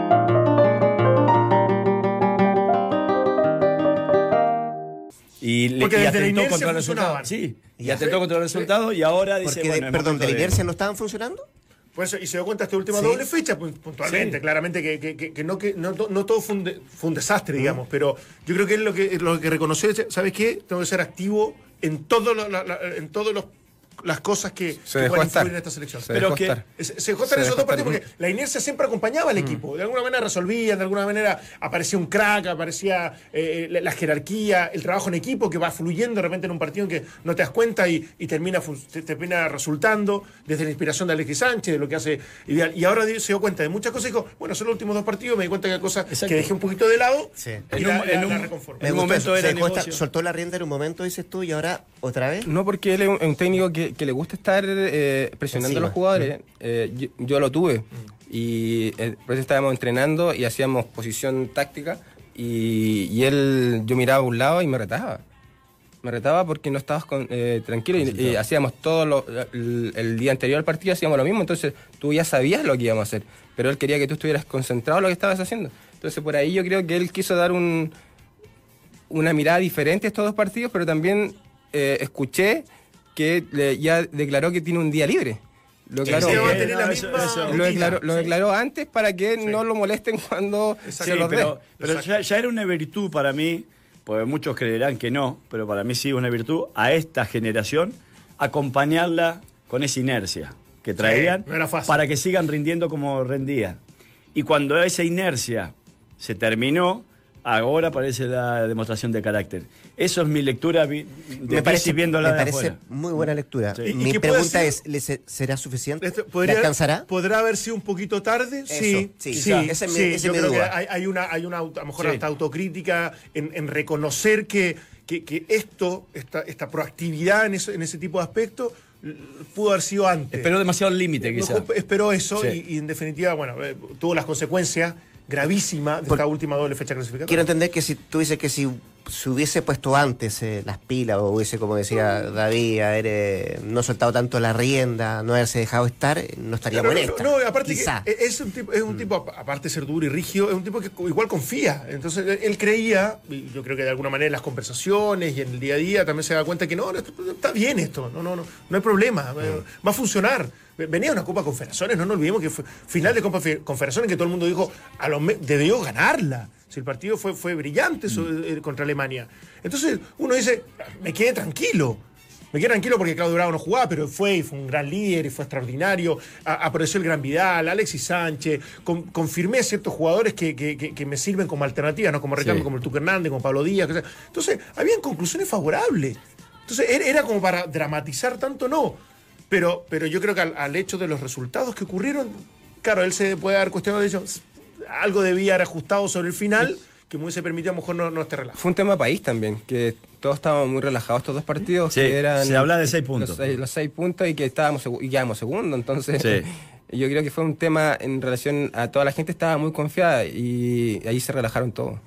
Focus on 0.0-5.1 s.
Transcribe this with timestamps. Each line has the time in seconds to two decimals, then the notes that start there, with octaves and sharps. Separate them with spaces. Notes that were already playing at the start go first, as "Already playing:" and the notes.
Already playing: F3 G#3 D#4
0.11 A#2 F5
0.28 A#2
0.35 D#5
0.46 D4
0.58 D5
0.64 G#3
0.81 G#3 D5
0.99 A#2
1.05 C5
1.16 D4
1.28 A#5
1.34 A#2
1.51 G3 A#5
1.69 G3
1.86 G3
2.04 G3
2.21 G3 G#5
2.39 G3
2.45 G5
2.56 G3
2.68 F5
2.74 C4
2.91 D#4 D5
3.09 G4
3.15 C5
3.26 G4
3.38 D#5
3.44 D#3
3.61 G4 D5
3.79 D#4
3.85 D5
3.96 D#4
4.09 G4 D5
4.31 A#3 D#5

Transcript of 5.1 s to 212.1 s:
y le y atentó contra el resultado. Sí, y Ya. atentó contra el resultado y ahora dice, Porque, bueno, perdón, ¿de la de- inercia no estaban funcionando? Por eso, y se dio cuenta esta última Sí. doble fecha, pu- puntualmente, Sí. claramente que, que- que- no, que no, no todo fue un, de- fue un desastre, digamos, pero yo creo que él lo que, lo que reconoció es, ¿sabes qué? Tengo que ser activo en todo lo- la- la- en todos los las cosas que, Se que dejó pueden estar. influir en esta selección. Se Pero dejó que- estar. Se, se dejó estar en esos dos partidos porque la inercia siempre acompañaba al equipo. De alguna manera resolvían, de alguna manera aparecía un crack, aparecía eh, la, la jerarquía, el trabajo en equipo que va fluyendo de repente en un partido en que no te das cuenta y, y termina, te- termina resultando desde la inspiración de Alexis Sánchez, de lo que hace Ideal. Y ahora se dio cuenta de muchas cosas y dijo, bueno, son los últimos dos partidos, me di cuenta que hay cosas Exacto. que dejé un poquito de lado Sí. y En la, un- la- en un- la reconformo. En un gustó momento eso. era Se dejó soltó la rienda en un momento, dices tú, y ahora otra vez. No, porque él es un, es un técnico que, que le gusta estar eh, presionando Encima. a los jugadores. Eh, yo, yo lo tuve. Y eh, por eso estábamos entrenando y hacíamos posición táctica. Y, y él, yo miraba a un lado y me retaba. Me retaba porque no estabas con- eh, tranquilo y, y hacíamos todo lo- el, el día anterior al partido, hacíamos lo mismo. Entonces tú ya sabías lo que íbamos a hacer. Pero él quería que tú estuvieras concentrado en lo que estabas haciendo. Entonces por ahí yo creo que él quiso dar un, una mirada diferente a estos dos partidos, pero también escuché que ya declaró que tiene un día libre. Lo declaró, Sí, eh, misma lo declaró, lo Sí. antes para que no lo molesten cuando se dé. pero, pero ya, ya era una virtud para mí, porque muchos creerán que no, pero para mí sí es una virtud a esta generación acompañarla con esa inercia que traían no para que sigan rindiendo como rendían. Y cuando esa inercia se terminó, ahora aparece la demostración de carácter. Eso es mi lectura de me parece, viéndola me parece afuera. muy buena lectura. Sí. ¿Y- y Mi pregunta ser? es, ¿le se- ¿será suficiente? ¿Le podría- alcanzará? ¿Podrá haber sido un poquito tarde? sí, sí, sí, sí, yo creo que hay, hay una, hay una auto- a lo mejor Sí. hasta autocrítica en, en reconocer que, que, que esto, esta, esta proactividad en, eso- en ese tipo de aspectos, pudo haber sido antes. Esperó demasiado el límite, quizás. Mejor Esperó eso Sí. y, y en definitiva, bueno, eh, tuvo las consecuencias gravísimas de Por- esta última doble fecha clasificatoria. Quiero entender que si tú dices que si se hubiese puesto antes eh, las pilas o hubiese, como decía David, haber eh, no soltado tanto la rienda, no haberse dejado estar, eh, no en no, no, aparte Quizá. que es un tipo, es un tipo, aparte de ser duro y rígido, es un tipo que igual confía. Entonces él- creía, y yo creo que de alguna manera en las conversaciones y en el día a día también se da cuenta que no, no, está bien esto, no, no, no, no hay problema, eh, va a funcionar. Venía una Copa Confederaciones, no nos olvidemos que fue final de Copa Fe- Confederaciones que todo el mundo dijo, a lo me- debió ganarla. Si el partido fue, fue brillante so- eh, contra Alemania. Entonces uno dice, me quedé tranquilo. Me quedé tranquilo porque Claudio Bravo no jugaba, pero fue y fue un gran líder y fue extraordinario. A- apareció el gran Vidal, Alexis Sánchez. Con- confirmé ciertos jugadores que, que- que- que me sirven como alternativa, ¿no? como recambio, Sí. como el Tuque Hernández, como Pablo Díaz. Entonces, habían conclusiones favorables. Entonces, era como para dramatizar tanto, no. Pero, pero yo creo que al, al hecho de los resultados que ocurrieron, claro, él se puede dar cuestionado de ello. Algo debía haber ajustado sobre el final que me hubiese permitido a lo mejor no, no este relajo. Fue un tema país también, que todos estábamos muy relajados estos dos partidos. Sí, que eran se habla de seis puntos. Los seis, los seis puntos y que estábamos y quedamos segundo. Entonces, Sí. yo creo que fue un tema en relación a toda la gente, estaba muy confiada y ahí se relajaron todos.